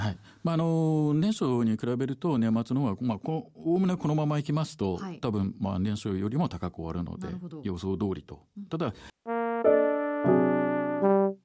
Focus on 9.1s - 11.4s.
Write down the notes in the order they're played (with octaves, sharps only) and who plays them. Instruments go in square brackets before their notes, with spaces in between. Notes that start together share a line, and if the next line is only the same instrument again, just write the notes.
[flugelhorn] A#3
[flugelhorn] D4 [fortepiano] A4 D5 D#5
[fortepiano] C3 F#3 G#4
[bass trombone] G3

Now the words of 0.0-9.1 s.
はい。まああの年初に比べると年末の方がまあこおおむねこのままいきますと、はい、多分まあ年初よりも高く終わるので予想通りと。ただ